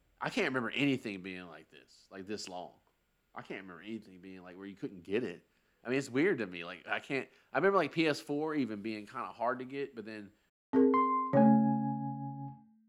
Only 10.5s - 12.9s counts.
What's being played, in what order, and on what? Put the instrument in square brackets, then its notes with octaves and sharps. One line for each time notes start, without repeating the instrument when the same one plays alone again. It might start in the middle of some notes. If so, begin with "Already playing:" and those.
[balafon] C4 G#4 A#4
[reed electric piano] C6
[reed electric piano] C#3 C#4 G#5 [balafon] A3 C#5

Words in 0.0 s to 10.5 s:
I can't remember anything being like this, like this long. I can't remember anything being like where you couldn't get it. I mean, it's weird to me. Like I can't. I remember like PS4 even being kind of hard to get, but then